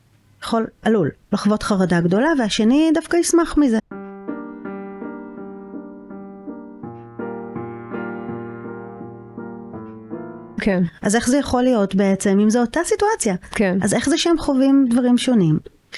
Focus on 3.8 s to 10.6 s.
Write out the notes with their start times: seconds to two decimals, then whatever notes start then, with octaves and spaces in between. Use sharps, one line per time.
3.91 G3
4.28 A#3 D4
4.65 G3
5.01 A#3 D4
5.37 G3
5.73 A#3 D4
6.10 G3
6.47 A#3 D4
6.83 A#2
7.19 G3 A#3 F4 A#4
7.56 A#2
7.91 G3 A#3 F4 A#4
8.28 A#2
8.64 G3 A#3 F4 A#4
9.00 A#2
9.37 G3 A#3 F4 A#4
9.73 A2
10.10 E3 A#3 F4